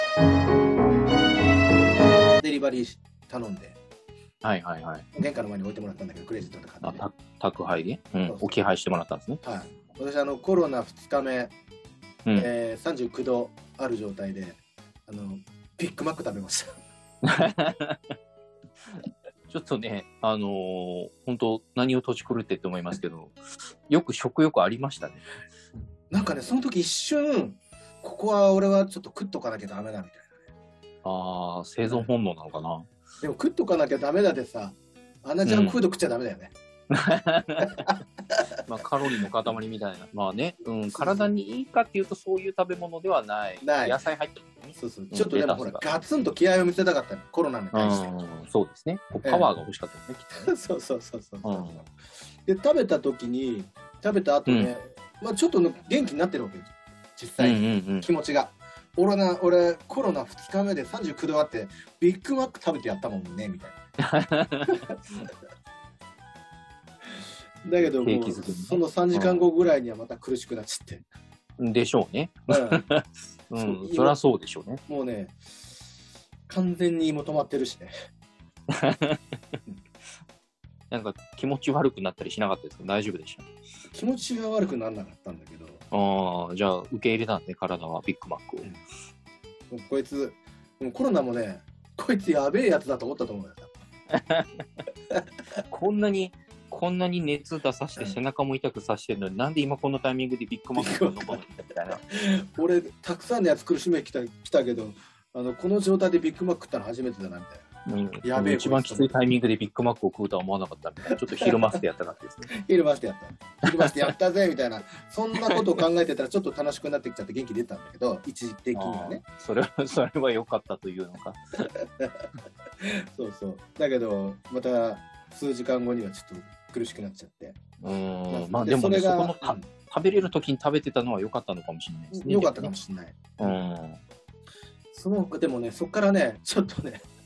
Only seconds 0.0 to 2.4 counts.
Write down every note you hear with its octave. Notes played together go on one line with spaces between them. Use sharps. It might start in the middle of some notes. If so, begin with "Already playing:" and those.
Already playing: D#5
F#1 F#2 C#3 E3
C#3 G#3 C#4 F#4
B1 B2 G#3
C#3 G#3 B3 D#4 G#4 F#5
F#1 F#2 C#3 E5
F#2 C#3 F#3 A3 E4
A1 G#2 E3 G#3 D#5